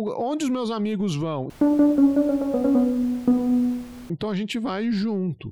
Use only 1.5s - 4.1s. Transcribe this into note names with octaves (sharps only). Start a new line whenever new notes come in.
D4
D4
C#4
D4
C#4
C#4
B3
C#4
B3
B3